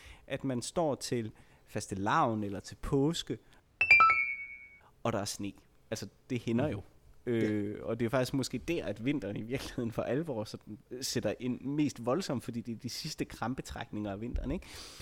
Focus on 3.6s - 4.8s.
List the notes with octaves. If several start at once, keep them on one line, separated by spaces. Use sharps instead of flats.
E7
D7
E6
C#7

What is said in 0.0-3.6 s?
at man står til fastelavn eller til påske,